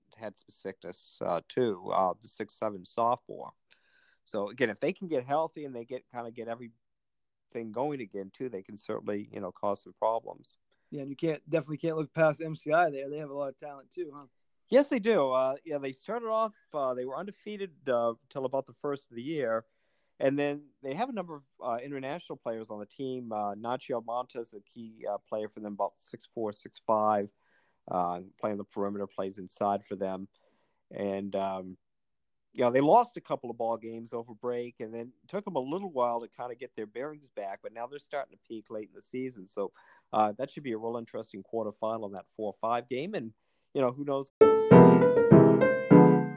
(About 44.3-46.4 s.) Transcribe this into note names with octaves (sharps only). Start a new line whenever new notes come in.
A4
C3 F3 G#3 B3 A#4
B4
A#4
C3 E3 G#3
C5
D3 F3 G#3 B3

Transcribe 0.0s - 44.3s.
had some sickness uh, too. Uh, the six seven sophomore. So again, if they can get healthy and they get kind of get everything going again too, they can certainly you know cause some problems. Yeah, and you can't definitely can't look past MCI there. They have a lot of talent too, huh? Yes, they do. Uh, yeah, they started off. Uh, they were undefeated uh, till about the first of the year, and then they have a number of uh, international players on the team. Uh, Nacho Montes, a key uh, player for them, about six four, six five, playing the perimeter, plays inside for them, and um, know, they lost a couple of ball games over break, and then took them a little while to kind of get their bearings back. But now they're starting to peak late in the season, so that should be a real interesting quarterfinal in that four-five game. And you know, who knows?